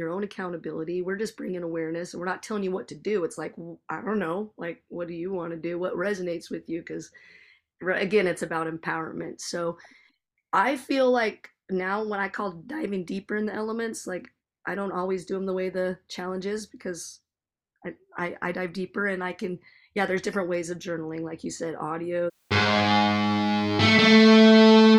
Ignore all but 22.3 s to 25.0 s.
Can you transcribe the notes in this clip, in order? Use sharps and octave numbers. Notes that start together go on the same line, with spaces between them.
G#2
A3
A3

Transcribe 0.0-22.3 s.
your own accountability. We're just bringing awareness, and we're not telling you what to do. It's like, I don't know, like, what do you want to do? What resonates with you? Because, again, it's about empowerment. So I feel like now when I call diving deeper in the elements, like, I don't always do them the way the challenge is because I, I, I dive deeper and I can yeah, there's different ways of journaling, like you said, audio.